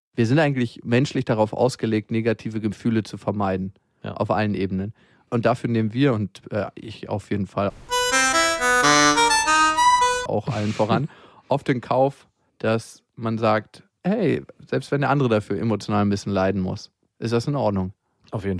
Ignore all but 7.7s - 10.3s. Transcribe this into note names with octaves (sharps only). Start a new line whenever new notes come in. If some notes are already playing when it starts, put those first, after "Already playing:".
B4
C4
E4
B3
D3
A#4
A5
D#4
B5
B4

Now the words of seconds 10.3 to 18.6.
auch allen voran auf den Kauf, dass man sagt, hey, selbst wenn der andere dafür emotional ein bisschen leiden muss, ist das in Ordnung. Auf jeden